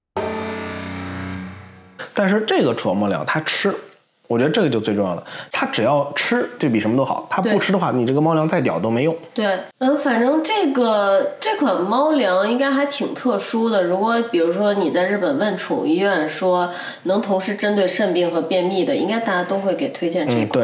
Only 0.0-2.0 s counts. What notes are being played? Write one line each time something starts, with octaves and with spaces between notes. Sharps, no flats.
F#2 A3 D#4 D5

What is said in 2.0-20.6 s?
但是这个宠物猫粮它吃，我觉得这个就最重要的，它只要吃就比什么都好，它不吃的话，你这个猫粮再屌都没用。对，嗯，反正这个这款猫粮应该还挺特殊的。如果比如说你在日本问宠物医院说能同时针对肾病和便秘的，应该大家都会给推荐这个嗯，对。